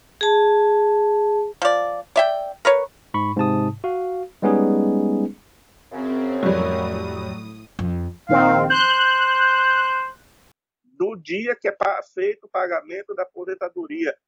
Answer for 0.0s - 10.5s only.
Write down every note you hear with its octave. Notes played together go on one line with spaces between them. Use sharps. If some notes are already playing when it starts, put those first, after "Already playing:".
G#4 A5
F3 D5
D5 E5 G5
A#4 B4 C#5
G#2 B5 C#6
G#2 C3 A5 D#6
F#4 F5
G3 G#3 B3 C#4 D#4 G#4
F#2 C#3 C4
F2 A2 F#3 G3 D#6
F2
A#1 D#3 C4 F5
C5 F#6 G6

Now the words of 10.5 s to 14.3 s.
do dia que é feito o pagamento da aposentadoria.